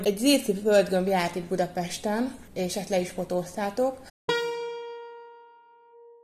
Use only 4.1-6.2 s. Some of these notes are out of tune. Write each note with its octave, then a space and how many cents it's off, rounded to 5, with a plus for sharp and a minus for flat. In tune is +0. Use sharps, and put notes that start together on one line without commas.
A#4 +15